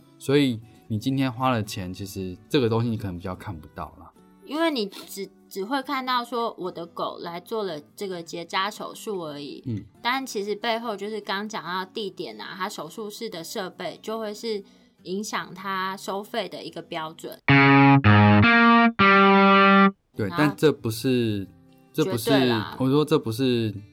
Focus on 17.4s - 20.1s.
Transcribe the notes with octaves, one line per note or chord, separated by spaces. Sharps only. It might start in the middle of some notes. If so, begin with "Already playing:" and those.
C#3
G#2
A#3
G3